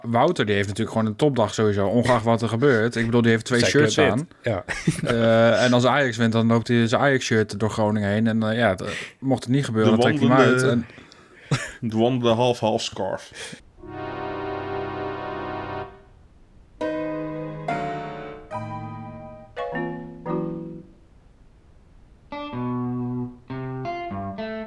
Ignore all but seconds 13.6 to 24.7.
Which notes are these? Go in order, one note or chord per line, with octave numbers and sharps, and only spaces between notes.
G2 C3 G3 D#4 F4 F#4
D#3 G#3 D#4 G#4 B4 C5
D2 D3 F#3 F5
A2 D#3 A#3 D#5 G5 B5
B4 C#5 D#5 F5 G#5 C#6
E3 A#3 C4 F4
E3 F#3 A#3 C#4 E4 F#4
D4
B2
C3
F4
G2
A3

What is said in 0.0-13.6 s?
Wouter die heeft natuurlijk gewoon een topdag sowieso. Ongeacht wat er gebeurt. Ik bedoel, die heeft twee shirts aan. Ja. uh, en als Ajax wint, dan loopt hij zijn Ajax-shirt door Groningen heen. En uh, ja, mocht het niet gebeuren, dan trekt hij hem uit. En... De wandelde half-half scarf.